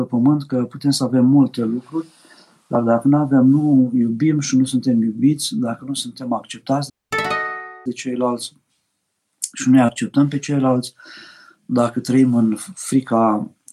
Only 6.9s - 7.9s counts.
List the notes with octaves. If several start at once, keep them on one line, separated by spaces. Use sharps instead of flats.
A4
E5
F#4
D#5